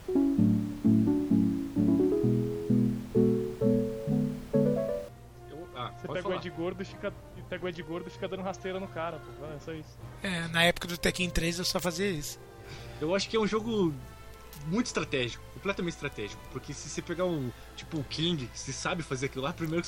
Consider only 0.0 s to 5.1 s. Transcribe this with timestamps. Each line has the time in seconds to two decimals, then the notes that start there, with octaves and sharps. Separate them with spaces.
0.08 F#4
0.15 C#4 E4
0.38 A2 F#3 A3 D4
0.84 A2 F#3 A3 C#4 E4
1.07 D4 F#4
1.31 A2 F#3 A3 C#4 E4
1.76 A2 F#3 A3 D4
1.88 C#4 E4
1.99 D4 F#4
2.12 E4 G#4
2.23 B2 G#3 B3
2.69 B2 G#3 B3
3.15 B2 G#3 B3 F#4 A4
3.61 B2 G#3 B3 A4 C#5
4.07 D3 G#3 B3
4.53 D3 G#3 B3 A4 C#5
4.65 B4 D5
4.76 C#5 E5
4.88 B4 D5